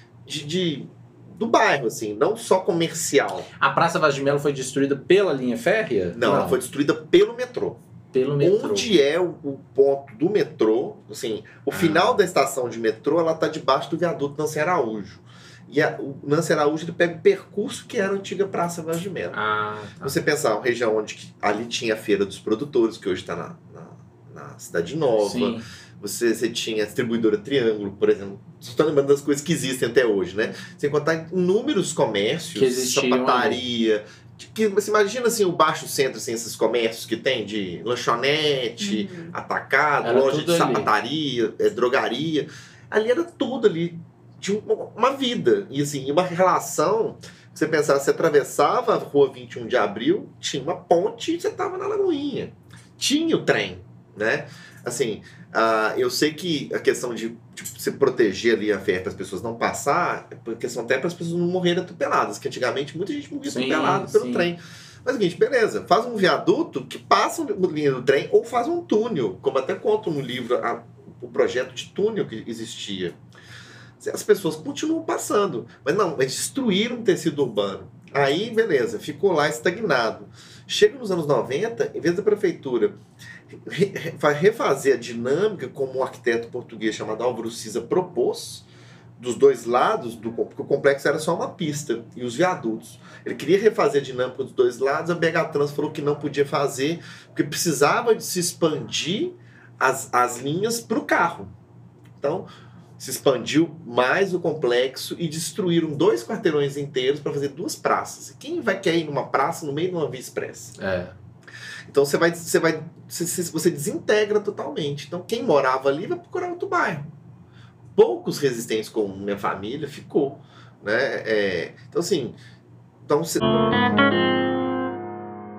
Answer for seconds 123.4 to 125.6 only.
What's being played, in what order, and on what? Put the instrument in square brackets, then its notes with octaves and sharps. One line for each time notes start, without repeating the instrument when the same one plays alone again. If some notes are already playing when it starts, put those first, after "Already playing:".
Already playing: [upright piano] F2 C#3 F3 [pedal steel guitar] A3
[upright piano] A#3
[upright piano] G#2 [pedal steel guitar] B3
[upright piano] G#3
[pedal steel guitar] C#4
[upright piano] F3 [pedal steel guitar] C4